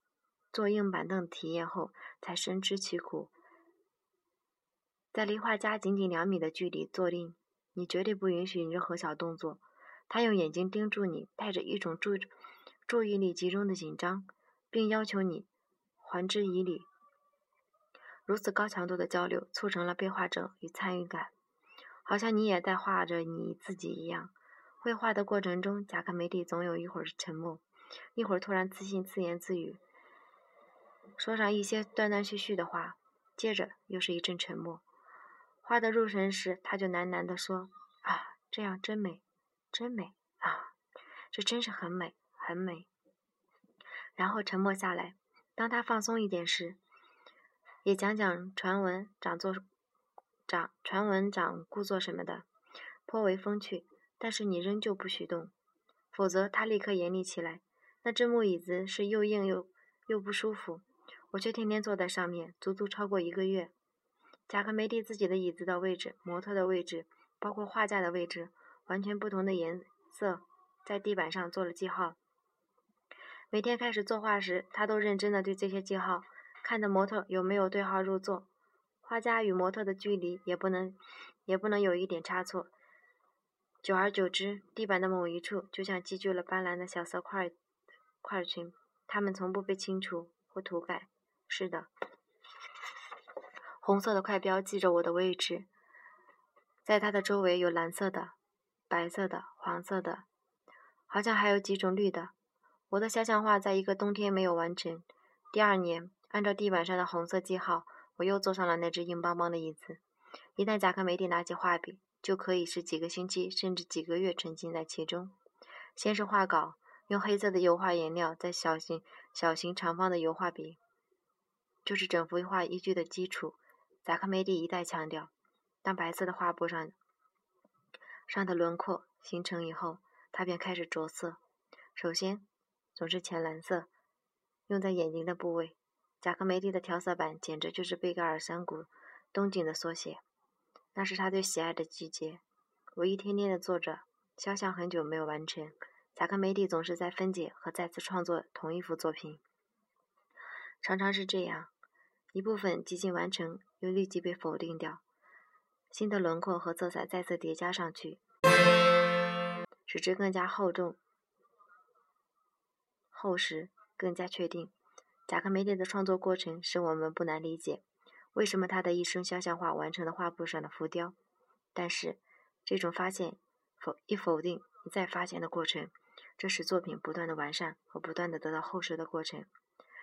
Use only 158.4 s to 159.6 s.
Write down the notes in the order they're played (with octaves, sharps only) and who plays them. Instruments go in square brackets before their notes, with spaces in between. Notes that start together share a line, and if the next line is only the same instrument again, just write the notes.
[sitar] F3 A3 C5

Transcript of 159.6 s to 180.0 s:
使之更加厚重、厚实、更加确定。贾克梅蒂的创作过程使我们不难理解，为什么他的一生肖像画完成了画布上的浮雕。但是，这种发现、否一否定、一再发现的过程，这使作品不断的完善和不断的得到厚实的过程，